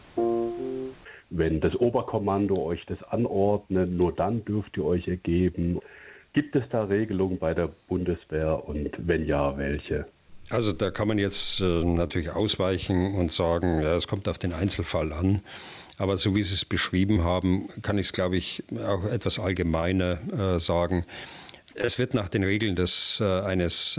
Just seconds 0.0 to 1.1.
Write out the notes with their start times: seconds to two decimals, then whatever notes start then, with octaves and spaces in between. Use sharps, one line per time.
0.17 A#2 F4
0.58 C3